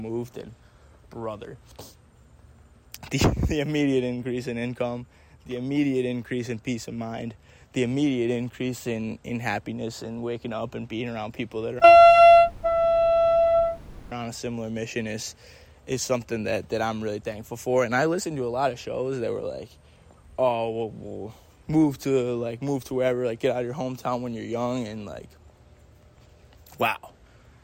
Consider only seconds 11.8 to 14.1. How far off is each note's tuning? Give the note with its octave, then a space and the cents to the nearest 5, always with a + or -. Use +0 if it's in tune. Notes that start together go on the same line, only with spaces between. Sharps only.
F5 -40
E5 +25